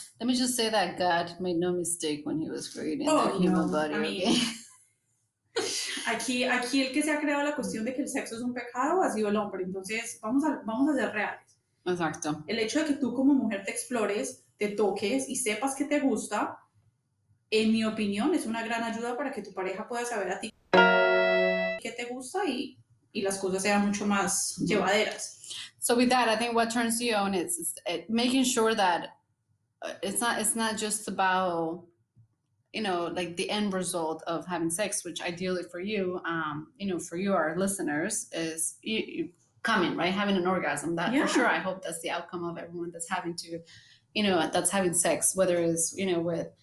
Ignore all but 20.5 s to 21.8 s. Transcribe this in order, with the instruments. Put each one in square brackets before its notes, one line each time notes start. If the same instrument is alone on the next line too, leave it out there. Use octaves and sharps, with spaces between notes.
[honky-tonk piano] F#3 [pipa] A#3 A#4 [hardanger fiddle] E5